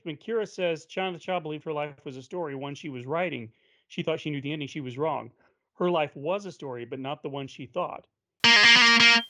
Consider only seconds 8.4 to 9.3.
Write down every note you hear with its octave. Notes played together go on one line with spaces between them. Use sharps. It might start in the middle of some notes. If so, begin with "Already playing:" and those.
A#3
G#3
A#3
B3
A#3
A#3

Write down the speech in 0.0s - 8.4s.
But Qi'ra says, "China the Child believed her life was a story, one she was writing. She thought she knew the ending. She was wrong. Her life was a story, but not the one she thought.